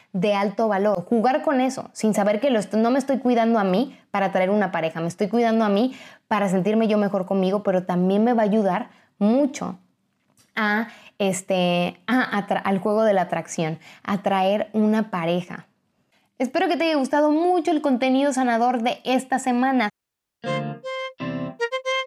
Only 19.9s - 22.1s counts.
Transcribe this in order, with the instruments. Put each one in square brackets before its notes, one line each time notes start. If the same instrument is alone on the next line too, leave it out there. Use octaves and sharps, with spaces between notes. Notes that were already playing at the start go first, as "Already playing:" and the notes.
[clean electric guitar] D2 D3 F3 A#3 [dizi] C5
[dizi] C5
[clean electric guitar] E2 C3 G3 C4 E4
[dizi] A#4
C5
C5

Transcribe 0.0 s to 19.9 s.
de alto valor. Jugar con eso, sin saber que no me estoy cuidando a mí para traer una pareja, me estoy cuidando a mí para sentirme yo mejor conmigo, pero también me va a ayudar mucho a este, al juego de la atracción, a traer una pareja. Espero que te haya gustado mucho el contenido sanador de esta semana.